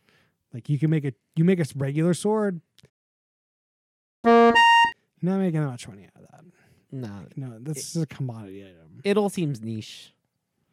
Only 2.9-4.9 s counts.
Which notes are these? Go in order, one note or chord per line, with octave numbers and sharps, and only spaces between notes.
A#3
A#5